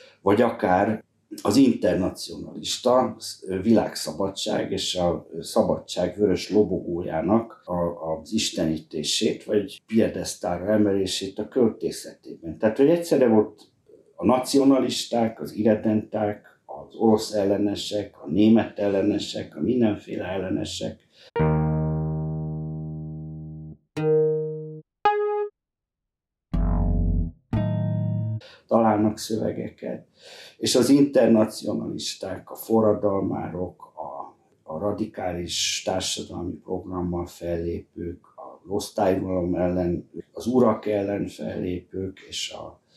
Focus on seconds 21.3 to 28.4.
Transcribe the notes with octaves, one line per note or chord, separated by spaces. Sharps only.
D#2 A#4
D#3
G#4
F#1 E2
A2 D#3 F#3 D#4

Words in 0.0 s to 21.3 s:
vagy akár az internacionalista világszabadság és a szabadság vörös lobogójának az istenítését, vagy piedesztára emelését a költészetében. Tehát, hogy egyszerre volt a nacionalisták, az irredenták, az orosz ellenesek, a német ellenesek, a mindenféle ellenesek